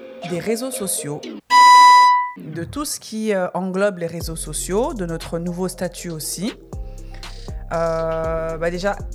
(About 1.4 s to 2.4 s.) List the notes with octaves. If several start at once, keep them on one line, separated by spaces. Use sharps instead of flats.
B5